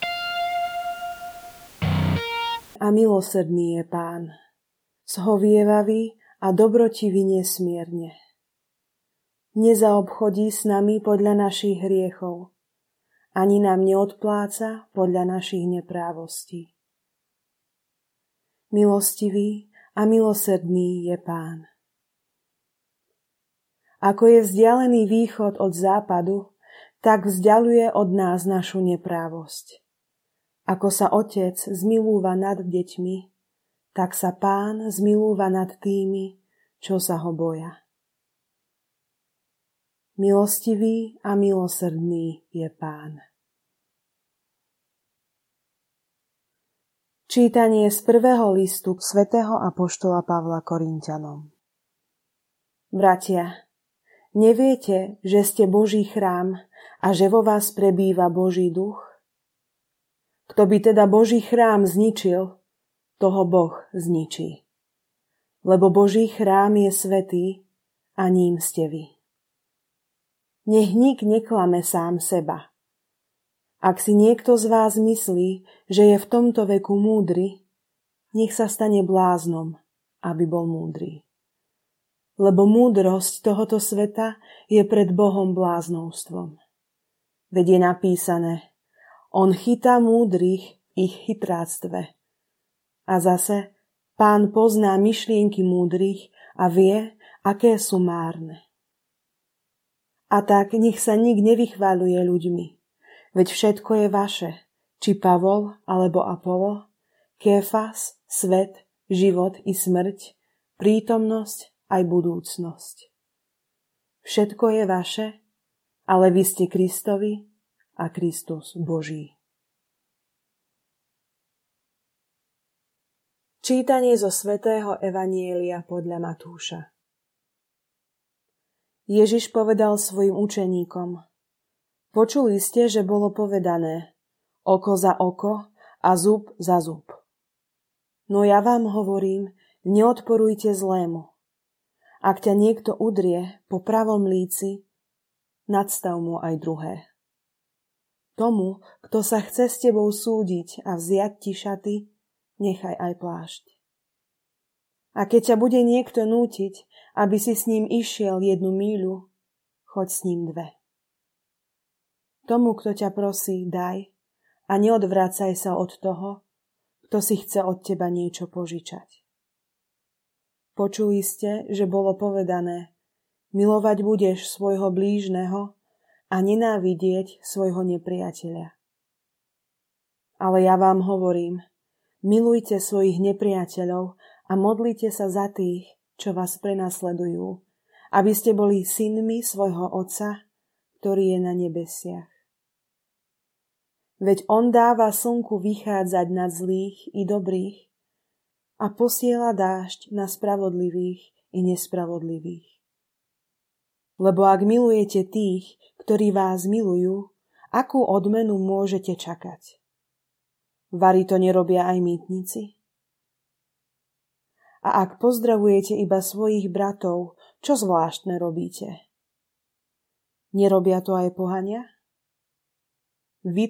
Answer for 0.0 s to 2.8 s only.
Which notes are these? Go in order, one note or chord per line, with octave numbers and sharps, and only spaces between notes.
F5
F#2 D#3
A#4